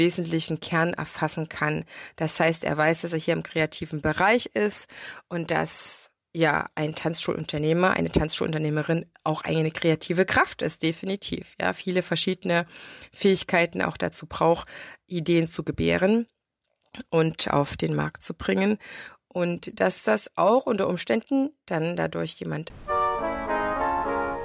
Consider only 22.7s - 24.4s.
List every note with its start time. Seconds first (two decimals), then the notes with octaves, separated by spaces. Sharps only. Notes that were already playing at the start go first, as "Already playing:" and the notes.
22.88 F#4 A#4 D5
23.18 A3 C#4 E4
23.46 G#3 C4 D#4
23.76 C#4 F4 A4
24.04 G#3 C#4 F4 A#4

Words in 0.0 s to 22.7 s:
wesentlichen Kern erfassen kann. Das heißt, er weiß, dass er hier im kreativen Bereich ist und dass ja ein Tanzschulunternehmer, eine Tanzschulunternehmerin auch eine kreative Kraft ist, definitiv. Ja, viele verschiedene Fähigkeiten auch dazu braucht, Ideen zu gebären und auf den Markt zu bringen. Und dass das auch unter Umständen dann dadurch jemand